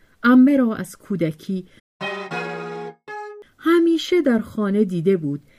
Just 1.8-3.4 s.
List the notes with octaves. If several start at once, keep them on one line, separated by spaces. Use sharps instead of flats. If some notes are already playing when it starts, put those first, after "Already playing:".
F#3 G3 D#5
E3 A#3 G#4
G#4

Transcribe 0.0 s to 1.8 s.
امه را از کودکی